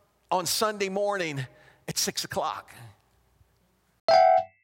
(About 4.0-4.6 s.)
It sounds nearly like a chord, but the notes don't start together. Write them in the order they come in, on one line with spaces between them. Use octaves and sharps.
E5 G5 F#5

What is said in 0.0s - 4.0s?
on Sunday morning at six o'clock.